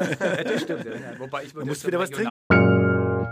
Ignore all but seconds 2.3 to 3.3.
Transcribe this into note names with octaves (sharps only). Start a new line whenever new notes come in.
F#2 A#2 G#3 F6 C#7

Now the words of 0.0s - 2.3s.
das stimmt. Ja. Wobei ich zum wieder was trinken.